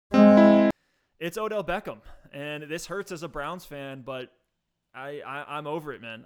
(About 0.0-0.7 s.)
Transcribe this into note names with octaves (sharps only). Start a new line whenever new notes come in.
G#3 C4
E4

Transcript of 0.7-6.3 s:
It's Odell Beckham, and this hurts as a Browns fan, but I, I I'm over it, man.